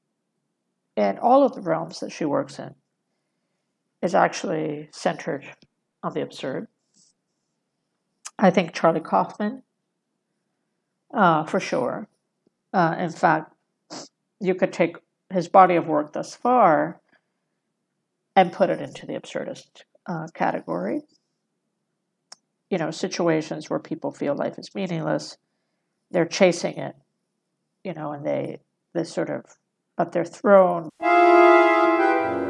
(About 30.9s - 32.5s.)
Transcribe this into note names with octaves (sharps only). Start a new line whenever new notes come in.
E4 F4 G#4 E5 F5
G4 B4 G5
F#2 A#2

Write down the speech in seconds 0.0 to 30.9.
in all of the realms that she works in is actually centered on the absurd. I think Charlie Kaufman, uh, for sure. Uh, in fact, you could take his body of work thus far and put it into the absurdist uh, category. You know, situations where people feel life is meaningless, they're chasing it, you know, and they, they sort of, but they're thrown